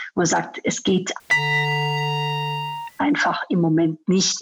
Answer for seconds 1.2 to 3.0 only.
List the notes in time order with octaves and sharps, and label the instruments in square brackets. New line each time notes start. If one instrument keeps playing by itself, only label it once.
[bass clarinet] D3 [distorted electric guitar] A#5 [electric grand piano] B6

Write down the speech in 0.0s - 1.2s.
und sagt, es geht